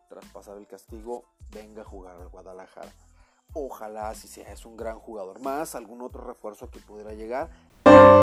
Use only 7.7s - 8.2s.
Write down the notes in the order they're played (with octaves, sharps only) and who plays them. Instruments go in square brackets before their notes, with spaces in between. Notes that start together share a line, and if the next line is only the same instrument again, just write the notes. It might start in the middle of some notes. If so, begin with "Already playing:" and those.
[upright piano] G2 C5 D5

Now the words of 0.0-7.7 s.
tras pasar el castigo venga a jugar al Guadalajara. Ojalá si sea, es un gran jugador más, algún otro refuerzo que pudiera llegar.